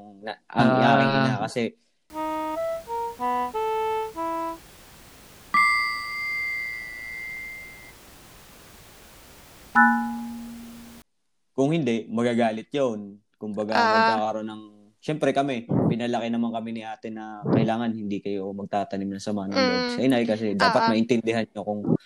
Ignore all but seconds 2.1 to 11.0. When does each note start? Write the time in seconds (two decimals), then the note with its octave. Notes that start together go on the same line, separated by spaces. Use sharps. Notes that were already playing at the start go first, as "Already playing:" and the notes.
2.14 D#4
2.56 E5
2.89 A#4
3.20 B3
3.55 A4
4.17 E4
5.54 D6 B6 C7
9.75 A#3 G#5 B5 E6 F#6 A6